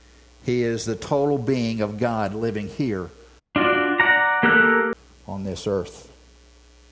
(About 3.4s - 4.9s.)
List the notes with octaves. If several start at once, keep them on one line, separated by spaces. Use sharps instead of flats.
D4 F4 F#4 D5
D5 F#5 A#5
A#3 G4 A4 A#4 F#6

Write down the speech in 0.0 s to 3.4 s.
He is the total being of God living here